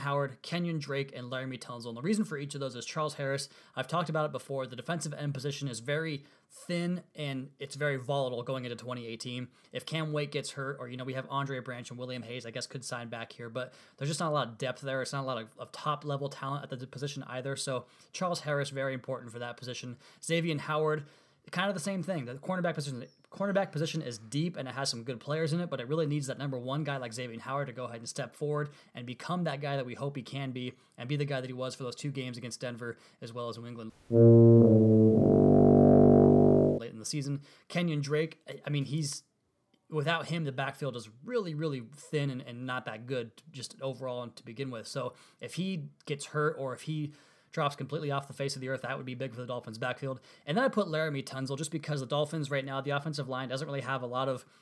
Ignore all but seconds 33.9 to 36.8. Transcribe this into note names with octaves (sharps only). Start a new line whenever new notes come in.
A#2
A2
G1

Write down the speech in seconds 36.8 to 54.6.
late in the season. Kenyon Drake, I mean, he's without him, the backfield is really, really thin and, and not that good just overall to begin with. So if he gets hurt or if he drops completely off the face of the earth, that would be big for the Dolphins' backfield. And then I put Laremy Tunsil just because the Dolphins right now, the offensive line doesn't really have a lot of